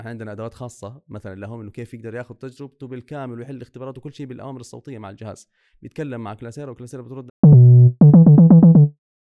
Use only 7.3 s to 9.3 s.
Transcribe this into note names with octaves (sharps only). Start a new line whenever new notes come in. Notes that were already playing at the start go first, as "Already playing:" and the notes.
D3
B2
D3
E3
D3
E3
E3
E3
D3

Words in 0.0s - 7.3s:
عندنا أدوات خاصة مثلا لهم إنه كيف يقدر يأخذ تجربته بالكامل ويحل اختباراته وكل شيء بالأوامر الصوتية مع الجهاز. بيتكلم مع كلاسيرا وكلاسيرا بترد